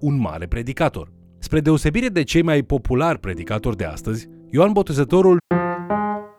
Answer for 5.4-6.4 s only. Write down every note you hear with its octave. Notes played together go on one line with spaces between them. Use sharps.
F3
G#3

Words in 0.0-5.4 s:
un mare predicator. Spre deosebire de cei mai populari predicatori de astăzi, Ioan Botezătorul